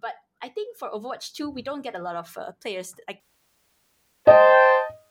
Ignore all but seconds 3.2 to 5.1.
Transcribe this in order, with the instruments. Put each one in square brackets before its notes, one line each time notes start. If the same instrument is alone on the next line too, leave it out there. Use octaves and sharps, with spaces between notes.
[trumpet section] C5 [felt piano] D#5 [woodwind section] G5 A5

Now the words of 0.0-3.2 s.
But I think for Overwatch 2, we don't get a lot of uh, players like